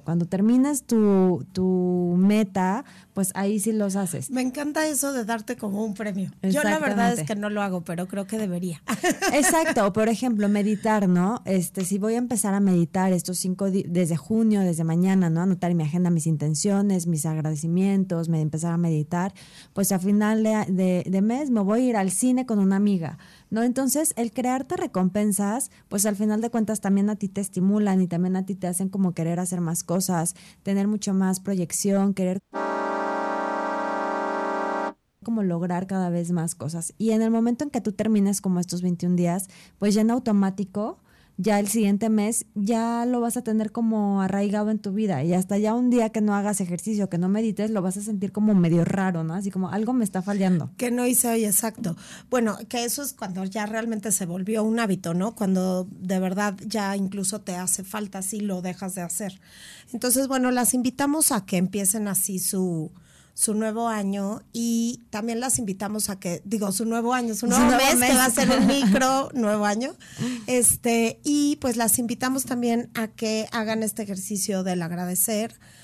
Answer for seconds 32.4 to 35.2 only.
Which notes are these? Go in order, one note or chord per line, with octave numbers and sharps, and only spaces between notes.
G3 A3 C#4 D#4 G4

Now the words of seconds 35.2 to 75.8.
como lograr cada vez más cosas. Y en el momento en que tú termines como estos 21 días, pues ya en automático ya el siguiente mes ya lo vas a tener como arraigado en tu vida y hasta ya un día que no hagas ejercicio, que no medites, lo vas a sentir como medio raro, ¿no? Así como algo me está fallando. Que no hice hoy, exacto. Bueno, que eso es cuando ya realmente se volvió un hábito, ¿no? Cuando de verdad ya incluso te hace falta si lo dejas de hacer. Entonces, bueno, las invitamos a que empiecen así su su nuevo año y también las invitamos a que, digo, su nuevo año, su nuevo, mes, que va a ser un micro nuevo año. Este, y pues las invitamos también a que hagan este ejercicio del agradecer